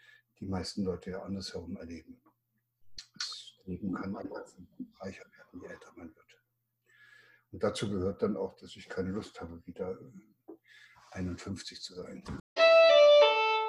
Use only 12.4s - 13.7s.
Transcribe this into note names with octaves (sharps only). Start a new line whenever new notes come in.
E5
D5
A4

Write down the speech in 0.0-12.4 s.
die meisten Leute ja andersherum erleben. Das Leben kann anders reicher werden, je älter man wird. Und dazu gehört dann auch, dass ich keine Lust habe, wieder 51 zu sein.